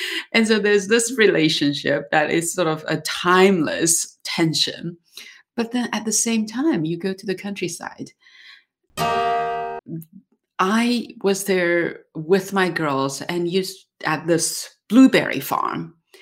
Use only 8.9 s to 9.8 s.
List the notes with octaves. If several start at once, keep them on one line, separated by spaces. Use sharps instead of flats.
A#3 G4 D#5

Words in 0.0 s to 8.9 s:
And so there's this relationship that is sort of a timeless tension. But then at the same time, you go to the countryside.